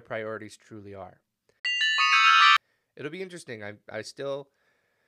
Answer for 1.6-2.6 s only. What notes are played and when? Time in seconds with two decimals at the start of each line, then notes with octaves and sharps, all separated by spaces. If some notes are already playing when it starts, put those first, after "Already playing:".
1.65 B6 F7
1.81 A6 F#7
1.98 C#6 D#6 C#7 E7
2.12 E6 G6 G#6 C#7 D#7
2.24 E6 F6 G6 G#6
2.40 D6 A6 B6 D7 F#7 G7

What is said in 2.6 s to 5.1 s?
It'll be interesting. I I still